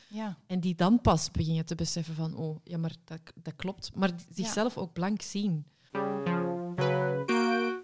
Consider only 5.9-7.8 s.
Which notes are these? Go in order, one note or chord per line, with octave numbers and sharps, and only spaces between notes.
C#3 G3
F3
C#3 F#3 B4
A#3 F#4 G6 D7